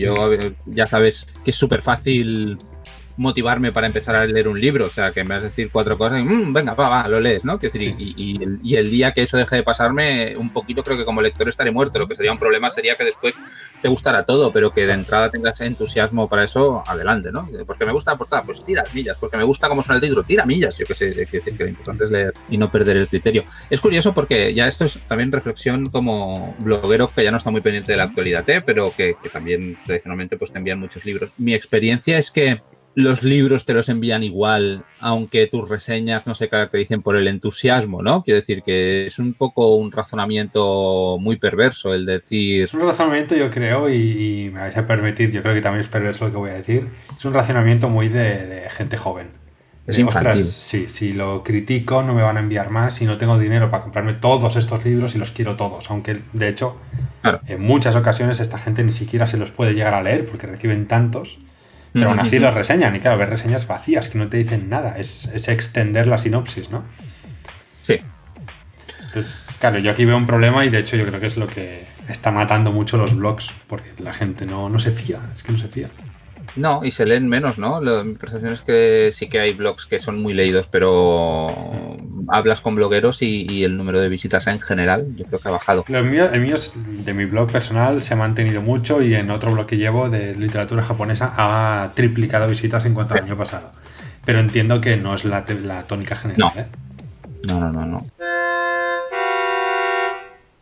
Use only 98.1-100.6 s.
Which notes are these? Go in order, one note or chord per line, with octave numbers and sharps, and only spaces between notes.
F4 C5
F#4 G4 B4 F5 F#5